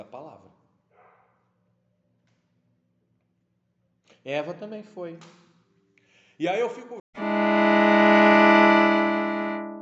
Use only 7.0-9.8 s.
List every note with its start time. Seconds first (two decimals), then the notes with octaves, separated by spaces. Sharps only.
7.20 G#3 D4 E4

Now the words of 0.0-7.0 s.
da palavra. Eva também foi. E aí eu fico